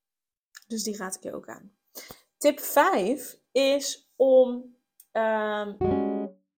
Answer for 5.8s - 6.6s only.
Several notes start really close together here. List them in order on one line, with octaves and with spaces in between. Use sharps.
F#4 G#3 G3 C#4